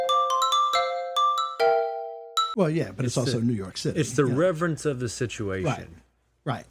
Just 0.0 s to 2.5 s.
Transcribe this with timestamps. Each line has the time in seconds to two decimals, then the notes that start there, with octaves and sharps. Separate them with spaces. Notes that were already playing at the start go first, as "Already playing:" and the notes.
Already playing: C5 F5
0.09 D6
0.30 C6
0.42 E6
0.52 D6
0.73 C5 F5 E6
1.16 D6
1.38 E6
1.60 A#4 E5 G5
2.37 E6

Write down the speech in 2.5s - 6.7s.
well, yeah, but it's, also the- New York City. It's the you know? reverence of the situation. Right. Right.